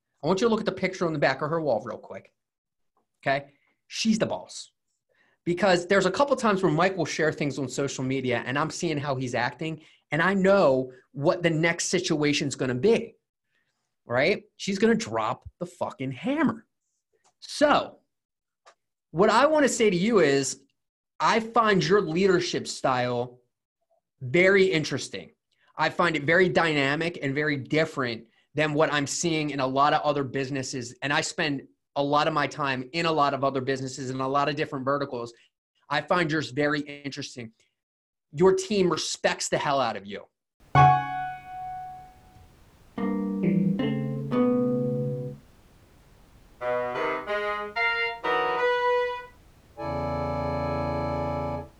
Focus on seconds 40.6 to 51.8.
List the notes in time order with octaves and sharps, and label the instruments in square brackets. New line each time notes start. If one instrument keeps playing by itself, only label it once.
[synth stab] C#3 C#6 [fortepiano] F#5 G#5
[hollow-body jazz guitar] G2 A#3
[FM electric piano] E3 F3 G3
[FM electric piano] C#3 A3 [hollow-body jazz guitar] C4
[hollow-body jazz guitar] C#2 B2 B3
[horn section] B2
C3 D#3 B4
G#3
A#4 F5
E3 F#3 D#4 E4 A#4 B4
B4
[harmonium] E2 C#3 E4 A4 D5 G#5